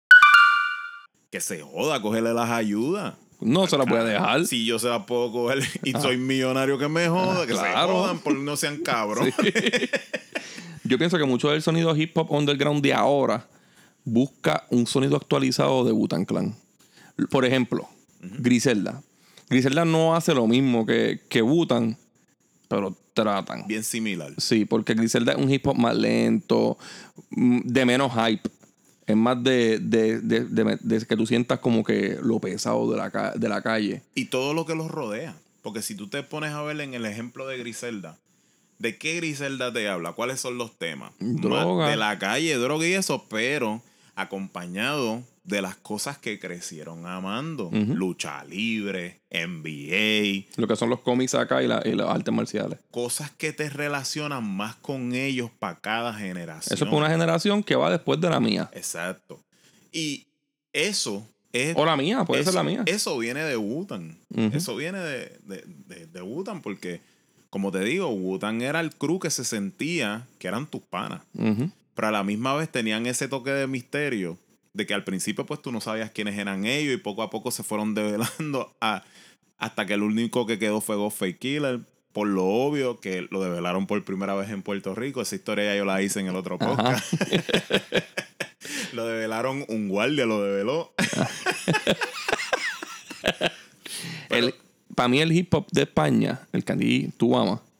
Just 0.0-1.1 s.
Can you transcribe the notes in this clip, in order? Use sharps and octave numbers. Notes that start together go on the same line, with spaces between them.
F#6
D6
F6